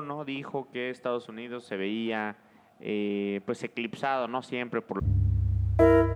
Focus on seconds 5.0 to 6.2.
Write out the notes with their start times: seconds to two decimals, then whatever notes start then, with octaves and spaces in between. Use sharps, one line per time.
5.01 C#2 G2
5.79 E4 A#4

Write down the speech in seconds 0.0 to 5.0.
¿no? Dijo que Estados Unidos se veía eh, pues eclipsado, ¿no? Siempre por